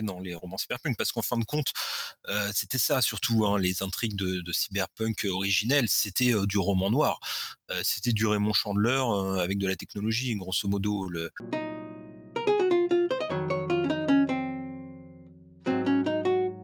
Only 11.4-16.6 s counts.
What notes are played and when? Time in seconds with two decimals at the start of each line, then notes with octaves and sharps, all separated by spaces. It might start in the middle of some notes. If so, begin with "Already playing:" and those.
Already playing: C2 A#2 F#3
11.53 D#4
12.36 A#4
12.47 G#4
12.59 F#4
12.71 F4
12.91 F4
13.11 C5
13.20 D#5
13.29 F2 D#3 F#3 C#5
13.50 C#5
13.70 F4
13.84 C#4
13.90 D#4
14.08 C#4
14.29 C4
15.66 G#2 F#3 C4
15.86 C#4
16.06 D#4
16.25 F#4